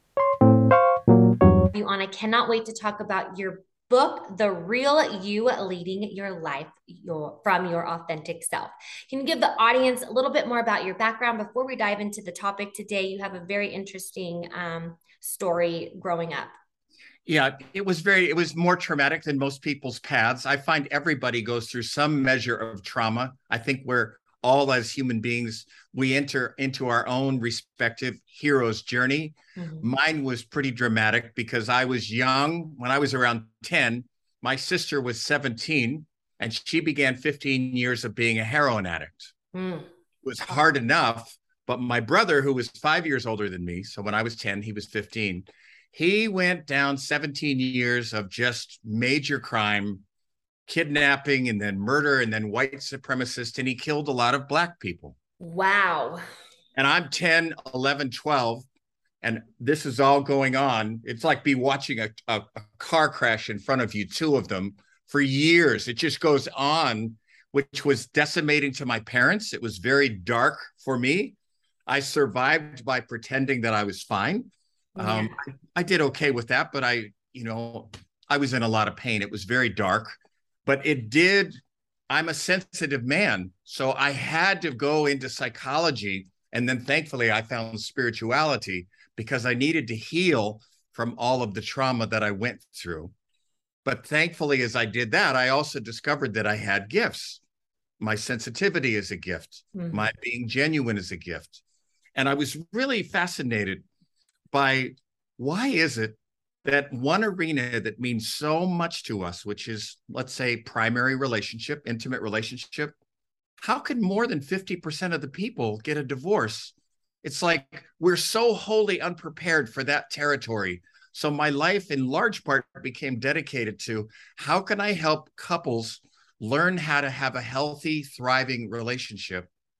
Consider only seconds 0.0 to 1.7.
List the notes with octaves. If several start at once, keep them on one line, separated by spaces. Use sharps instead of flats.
C#5 C6
A2 C4
C5 F5 C#6
A#2 F#3 A#3
E2 G2 F#3 C#5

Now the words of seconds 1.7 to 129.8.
you on. I cannot wait to talk about your book, The Real You Leading Your Life your, from Your Authentic Self. Can you give the audience a little bit more about your background before we dive into the topic today? You have a very interesting um, story growing up. Yeah, it was very, it was more traumatic than most people's paths. I find everybody goes through some measure of trauma. I think we're all as human beings, we enter into our own respective hero's journey. Mm-hmm. Mine was pretty dramatic because I was young when I was around 10. My sister was 17 and she began 15 years of being a heroin addict. Mm. It was hard enough, but my brother, who was five years older than me, so when I was 10, he was 15 he went down 17 years of just major crime, kidnapping, and then murder, and then white supremacist, and he killed a lot of black people. Wow. And I'm 10, 11, 12, and this is all going on. It's like be watching a, a, a car crash in front of you, two of them, for years. It just goes on, which was decimating to my parents. It was very dark for me. I survived by pretending that I was fine. Um, I, I did okay with that, but I, you know, I was in a lot of pain. It was very dark, but it did. I'm a sensitive man, so I had to go into psychology, and then thankfully I found spirituality because I needed to heal from all of the trauma that I went through. But thankfully, as I did that, I also discovered that I had gifts. My sensitivity is a gift. Mm-hmm. My being genuine is a gift. And I was really fascinated by why is it that one arena that means so much to us, which is, let's say, primary relationship, intimate relationship, how could more than 50% of the people get a divorce? It's like we're so wholly unprepared for that territory. So my life, in large part, became dedicated to how can I help couples learn how to have a healthy, thriving relationship.